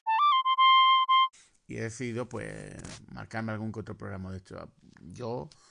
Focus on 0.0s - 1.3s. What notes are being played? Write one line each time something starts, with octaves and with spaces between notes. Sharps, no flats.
A5
D6
C6
C6
C6
C6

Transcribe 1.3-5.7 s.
y he decidido pues marcarme algún que otro programa de hecho yo